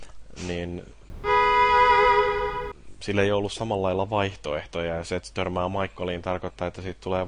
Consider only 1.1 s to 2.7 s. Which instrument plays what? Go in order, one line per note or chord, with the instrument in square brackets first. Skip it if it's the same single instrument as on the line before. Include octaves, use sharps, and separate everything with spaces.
[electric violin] G#4 B4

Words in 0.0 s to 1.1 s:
niin